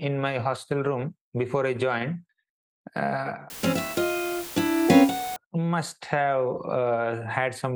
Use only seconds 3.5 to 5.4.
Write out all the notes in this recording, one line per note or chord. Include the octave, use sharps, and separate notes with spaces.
E3 C4 C#4
D#2 E5
F4 D#5
D4 E4
C4 C#4 A#4 B4 C#5 F5
F#5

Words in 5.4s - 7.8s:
must have uh, had some